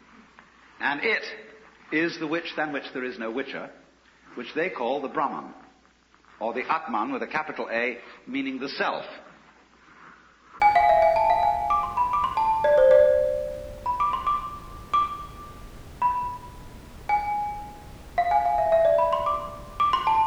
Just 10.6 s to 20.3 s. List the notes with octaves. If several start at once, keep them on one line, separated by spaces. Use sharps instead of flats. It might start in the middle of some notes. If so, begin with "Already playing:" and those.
G#5
F5
E5
G#5
A5
F5
G#5
D6
C6
B5
D6
C6
A5
D5
C5
D5
B5
D6
C6
D6
D6
B5
G#5
F5
G#5
F5
E5
E5
D5
B5
C6
D6
D6
C6
A5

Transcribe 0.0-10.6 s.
And it is the witch than which there is no witcher, which they call the Brahman, or the Atman with a capital A, meaning the self.